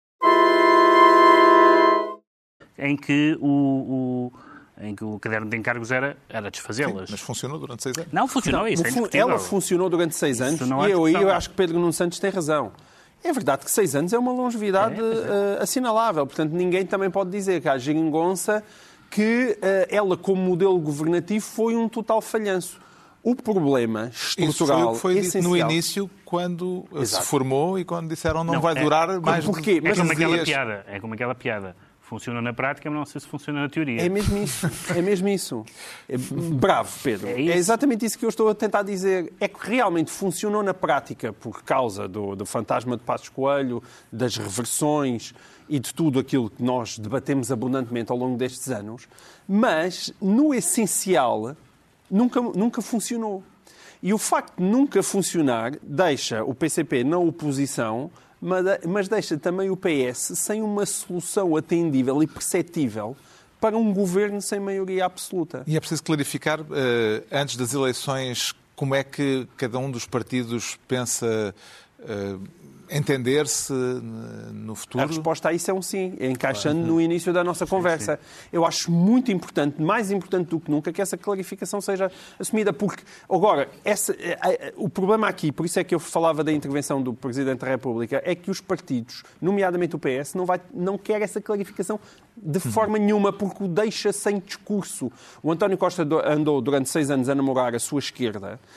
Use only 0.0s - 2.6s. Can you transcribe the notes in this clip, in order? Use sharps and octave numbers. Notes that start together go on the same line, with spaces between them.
G#3 E4 F4 G4 B4 C6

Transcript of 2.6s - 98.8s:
em que o, o- em que o caderno de encargos era, era desfazê-las. Mas funcionou durante seis anos. Não funcionou Não, isso, é ela funcionou durante seis Isso anos não há e eu, aí eu acho que Pedro Nuno Santos tem razão. É verdade que seis anos é uma longevidade É, eh, assinalável. Portanto, ninguém também pode dizer que a geringonça que eh, ela, como modelo governativo, foi um total falhanço. O problema Isso foi estrutural o que foi dito essencial... no início, quando Exato. se formou e quando disseram não, Não, vai é- durar mais porquê? de É Mas como 15 aquela dias. piada. É como aquela piada. Funciona na prática, mas não sei se funciona na teoria. É mesmo isso. É mesmo isso. É bravo, Pedro. É É, isso. exatamente isso que eu estou a tentar dizer. É que realmente funcionou na prática por causa do, do fantasma de Passos Coelho, das reversões e de tudo aquilo que nós debatemos abundantemente ao longo destes anos, mas no essencial nunca, nunca funcionou. E o facto de nunca funcionar deixa o PCP na oposição, mas mas deixa também o PS sem uma solução atendível e perceptível para um governo sem maioria absoluta. E é preciso clarificar, eh, antes das eleições, como é que cada um dos partidos pensa eh, entender-se eh, no A futuro. resposta a isso é um sim, encaixando no início da nossa conversa. Eu acho muito importante, mais importante do que nunca, que essa clarificação seja assumida, porque, agora, essa, eh, eh, o problema aqui, por isso é que eu falava da intervenção do Presidente da República, é que os partidos, nomeadamente o PS, não, vai, não quer essa clarificação de forma nenhuma, porque o deixa sem discurso. O António Costa do- andou durante seis anos a namorar a sua esquerda